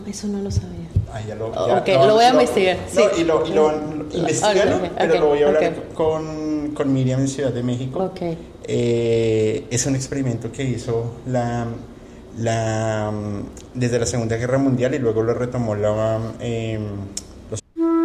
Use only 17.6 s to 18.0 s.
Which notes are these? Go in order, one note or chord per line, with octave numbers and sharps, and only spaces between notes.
E4